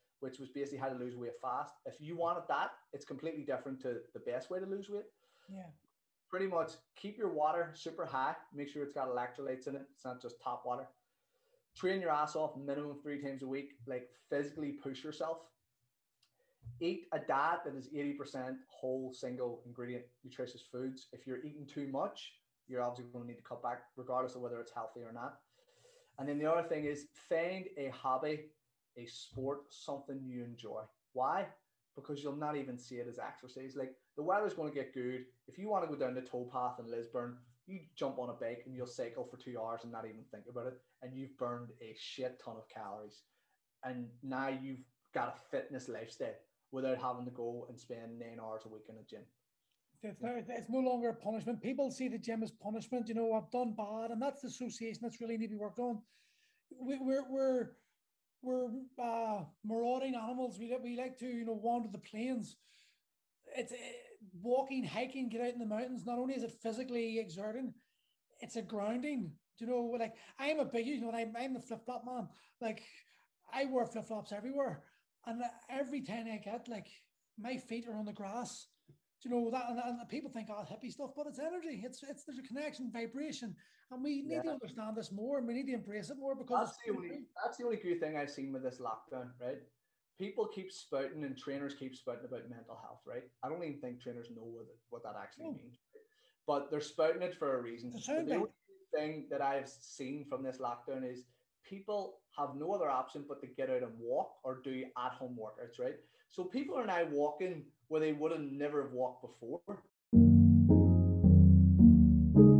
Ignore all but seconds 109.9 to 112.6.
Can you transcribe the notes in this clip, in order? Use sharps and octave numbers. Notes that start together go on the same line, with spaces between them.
F#2 D#3 F#3 A#3
F#2 F3 C4 D#4 G#4
F2 D#3 F#3 C4
D#2 D#3 F#3 A#3
C#3 G#3 D#4 G#4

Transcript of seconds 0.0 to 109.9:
which was basically how to lose weight fast. If you wanted that, it's completely different to the best way to lose weight. Yeah. Pretty much keep your water super high. Make sure it's got electrolytes in it. It's not just tap water. Train your ass off minimum three times a week. Like physically push yourself. Eat a diet that is 80% whole, single ingredient, nutritious foods. If you're eating too much, you're obviously going to need to cut back, regardless of whether it's healthy or not. And then the other thing is find a hobby, a sport, something you enjoy. Why? Because you'll not even see it as exercise. Like the weather's going to get good. If you want to go down the towpath in Lisburn, you jump on a bike and you'll cycle for two hours and not even think about it. And you've burned a shit ton of calories. And now you've got a fitness lifestyle without having to go and spend nine hours a week in a gym. It's, no, longer a punishment. People see the gym as punishment. You know, I've done bad, and that's the association that's really need to be worked on. We, we're we're we're uh, marauding animals. We we like to you know wander the plains. It's uh, walking, hiking, get out in the mountains. Not only is it physically exerting, it's a grounding. Do you know, like I'm a big, you know, I'm, I'm the flip flop man. Like I wear flip flops everywhere, and every time I get like my feet are on the grass. Do you know that? And, and, people think oh hippie stuff but it's energy. It's it's there's a connection vibration. And we need yeah. to understand this more and we need to embrace it more because that's the only that's the only good thing i've seen with this lockdown right? People keep spouting and trainers keep spouting about mental health right? I don't even think trainers know what, what that actually oh. means but they're spouting it for a reason. The thing that i've seen from this lockdown is people have no other option but to get out and walk or do at home workouts right so people are now walking where they would have never have walked before.